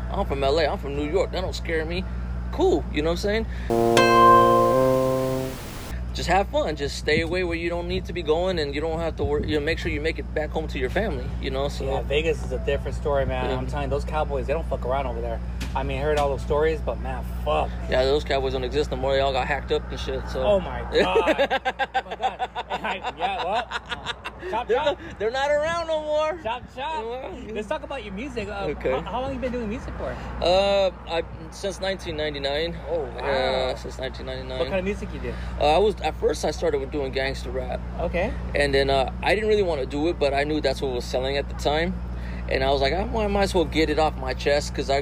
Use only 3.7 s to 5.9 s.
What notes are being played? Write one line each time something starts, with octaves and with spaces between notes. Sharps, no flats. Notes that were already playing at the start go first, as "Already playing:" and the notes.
Already playing: A#2
C5
C3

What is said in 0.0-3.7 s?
I'm from LA. I'm from New York. That don't scare me. cool. You know what I'm saying?